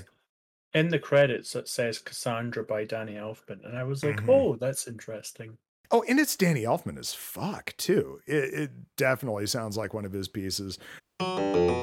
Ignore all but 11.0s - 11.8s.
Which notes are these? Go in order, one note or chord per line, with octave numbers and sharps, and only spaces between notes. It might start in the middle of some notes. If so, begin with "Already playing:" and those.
F#3
G2
F2
B2